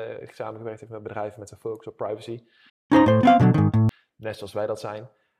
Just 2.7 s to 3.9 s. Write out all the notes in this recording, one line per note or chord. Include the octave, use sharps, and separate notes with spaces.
C#4 D#4 C5 A#5
A2 C5
B3 C4 F5
B2 D3 E3 F#3
G#2 D#3
A2